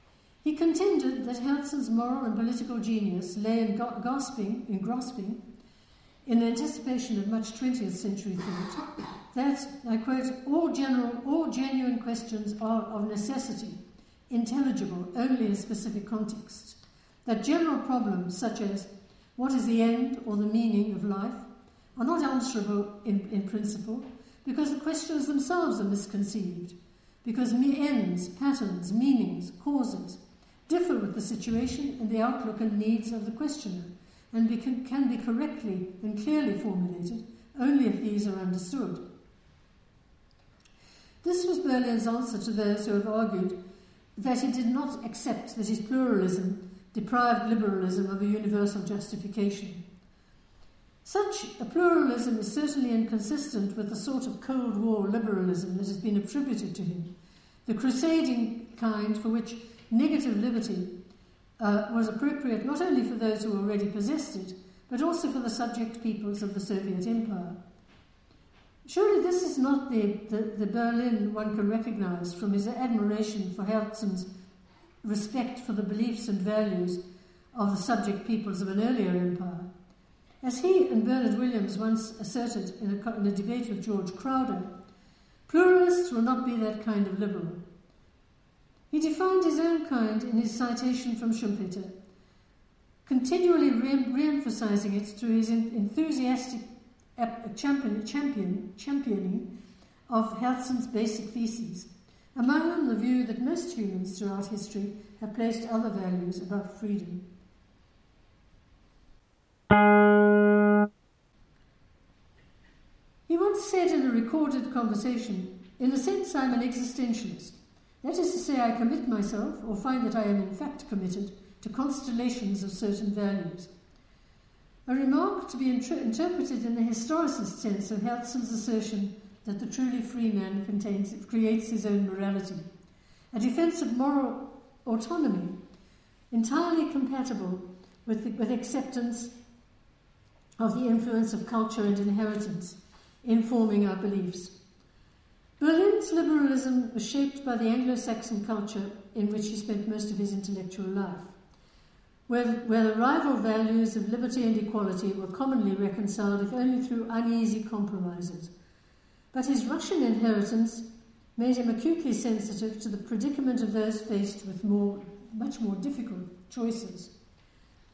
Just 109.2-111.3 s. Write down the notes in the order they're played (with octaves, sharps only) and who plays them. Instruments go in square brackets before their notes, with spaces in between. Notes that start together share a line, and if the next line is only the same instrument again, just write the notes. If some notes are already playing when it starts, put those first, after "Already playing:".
[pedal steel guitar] G#3 G#4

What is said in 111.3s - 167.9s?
He once said in a recorded conversation, In a sense, I'm an existentialist. That is to say, I commit myself, or find that I am in fact committed, to constellations of certain values. A remark to be interpreted in the historicist sense of Herzen's assertion that the truly free man contains, creates his own morality. A defense of moral autonomy, entirely compatible with, the, with acceptance of the influence of culture and inheritance in forming our beliefs. Berlin's liberalism was shaped by the Anglo Saxon culture in which he spent most of his intellectual life, where, where the rival values of liberty and equality were commonly reconciled, if only through uneasy compromises. But his Russian inheritance made him acutely sensitive to the predicament of those faced with more, much more difficult choices.